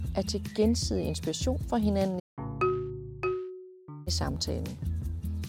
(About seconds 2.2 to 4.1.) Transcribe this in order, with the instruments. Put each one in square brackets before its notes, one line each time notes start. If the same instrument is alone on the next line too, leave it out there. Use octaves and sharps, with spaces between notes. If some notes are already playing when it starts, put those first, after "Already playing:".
[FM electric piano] A#1 A2 C#3
[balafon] F#4
F#4
[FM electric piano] D3